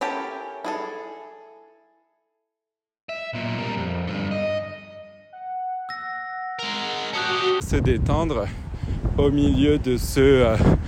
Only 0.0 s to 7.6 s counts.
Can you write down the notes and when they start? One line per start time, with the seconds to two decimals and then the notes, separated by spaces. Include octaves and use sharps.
0.01 C#4 E4 G4 A4 A#4
0.65 E4 G#4 A4
3.09 E5
3.33 B1 A#2
3.59 G3 A#4
3.77 F2
4.07 G2 D3
4.31 D#5
5.33 F#5
5.89 E6 A#6
6.59 G#3 A#4
7.13 C#4 F#4 G4 A5 D#6 F#6 G6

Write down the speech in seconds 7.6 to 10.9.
se détendre au milieu de ce euh,